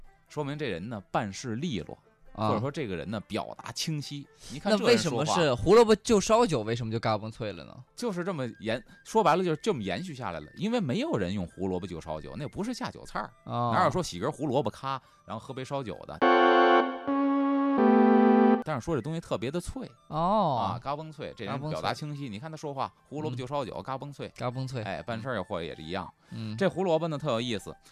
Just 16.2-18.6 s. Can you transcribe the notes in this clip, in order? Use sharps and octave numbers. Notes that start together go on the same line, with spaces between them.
C4 F4 A4 C#5 F#5 G5
C#4
A3 B3 G4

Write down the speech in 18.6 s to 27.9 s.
但是说这东西特别的脆啊，哦，嘎嘣脆，这人表达清晰。你看他说话，胡萝卜就烧酒，嘎嘣脆。嘎嘣脆，哎，办事儿或者也是一样。嗯，这胡萝卜呢特有意思，